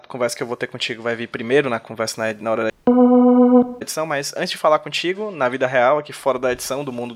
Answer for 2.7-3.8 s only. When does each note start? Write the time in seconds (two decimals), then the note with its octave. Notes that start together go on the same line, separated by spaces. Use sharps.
2.87 B3